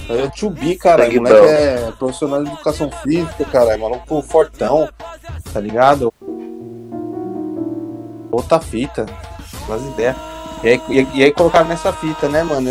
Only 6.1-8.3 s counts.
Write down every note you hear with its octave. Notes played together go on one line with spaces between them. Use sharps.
G4
A#3 E4 F#4
A#2
A#2 D#4 F4
E4 F#4
G3
D#4 F4
A#2 D4 E4
A#2